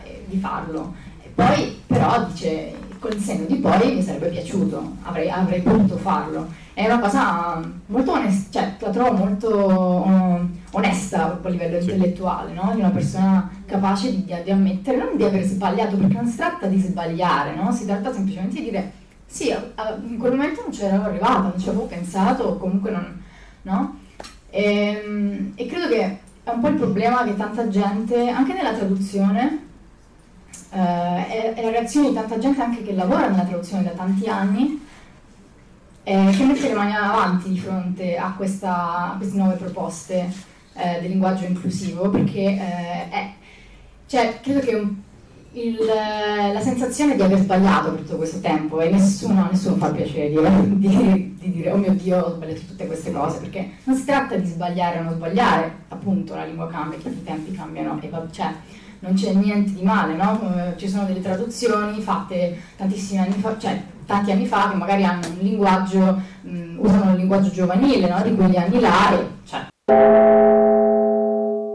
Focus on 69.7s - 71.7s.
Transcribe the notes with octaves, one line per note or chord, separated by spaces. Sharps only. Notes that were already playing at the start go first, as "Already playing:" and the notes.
A3 G#4 C5 E5 G5